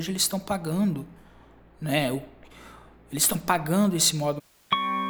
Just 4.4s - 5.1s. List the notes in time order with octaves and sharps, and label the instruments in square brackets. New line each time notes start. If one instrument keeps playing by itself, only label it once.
[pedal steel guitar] G3 C4 C#6